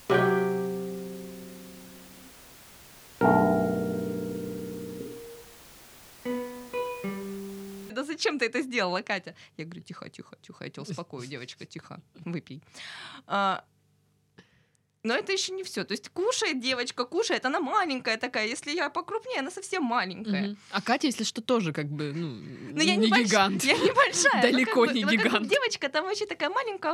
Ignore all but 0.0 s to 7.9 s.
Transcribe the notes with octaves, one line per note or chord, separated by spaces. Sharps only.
C3 F#3 G4 G5
B1 G2 A3 A#4
B3
B4
G3